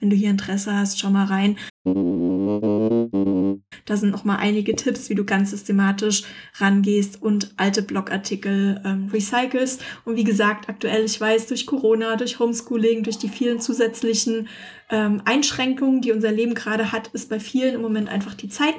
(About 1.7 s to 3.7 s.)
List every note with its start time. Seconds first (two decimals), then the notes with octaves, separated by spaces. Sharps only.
1.86 F#2
1.94 G2
2.03 F2
2.11 G2
2.16 E2
2.20 F2
2.29 F#2
2.37 G2
2.47 G#2
2.62 A2
2.67 G#2
2.78 A2
2.90 A#2
3.13 G2
3.25 G2
3.33 F#2
3.42 G2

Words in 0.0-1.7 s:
Wenn du hier Interesse hast, schau mal rein.